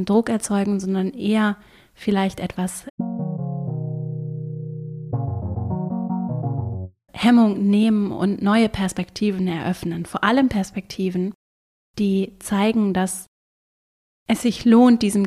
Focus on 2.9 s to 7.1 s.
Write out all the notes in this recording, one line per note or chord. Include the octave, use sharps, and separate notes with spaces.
F#3 A#3
D#3 F#3
C#3 F3
B2 D#3
A#2 C#3
F#2 A#2
F2 G#2
F#2 A#2
D#3 F#3
F#3 A#3
F#3 A#3
B2 D#3
A#2 C#3
F#2 A#2
F#2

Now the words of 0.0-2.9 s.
Druck erzeugen, sondern eher vielleicht etwas